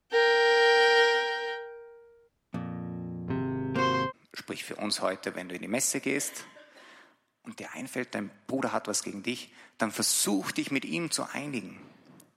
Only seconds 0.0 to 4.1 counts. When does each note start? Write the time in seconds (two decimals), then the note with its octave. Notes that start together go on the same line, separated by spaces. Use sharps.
0.12 A#4 G5
2.54 F2 A#2
3.28 G#1 C3
3.76 A#3 F#4 C5 C6